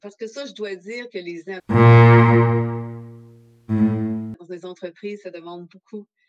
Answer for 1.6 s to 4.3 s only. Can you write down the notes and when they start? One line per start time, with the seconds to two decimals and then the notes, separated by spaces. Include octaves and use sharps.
1.72 A#2
3.70 A2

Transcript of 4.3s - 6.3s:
les entreprises se demandent beaucoup